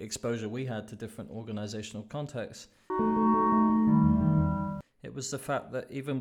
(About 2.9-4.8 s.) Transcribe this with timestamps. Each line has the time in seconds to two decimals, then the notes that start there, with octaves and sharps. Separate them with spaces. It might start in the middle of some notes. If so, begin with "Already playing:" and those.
Already playing: D#4 F#4
2.99 A3
3.17 A3
3.34 A3
3.52 A3
3.70 A3
3.87 D#3 G3
4.03 E2
4.21 D#3
4.38 E2